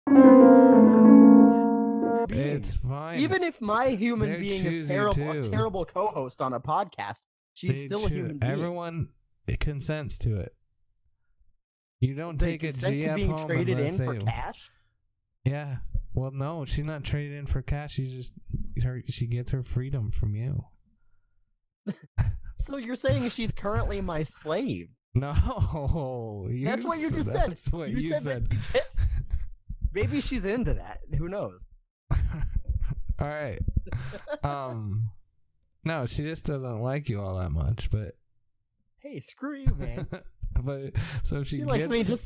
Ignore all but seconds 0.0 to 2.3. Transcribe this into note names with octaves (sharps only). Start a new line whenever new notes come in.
C#4
C4
B3
A#3
A3
B3
A3
C#4
A#3
A#3
A#3